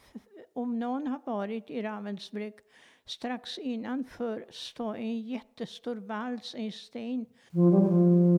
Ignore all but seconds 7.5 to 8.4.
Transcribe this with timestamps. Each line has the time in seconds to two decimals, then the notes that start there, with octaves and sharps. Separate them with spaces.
7.54 F3
7.71 G3
7.83 G3
7.89 F3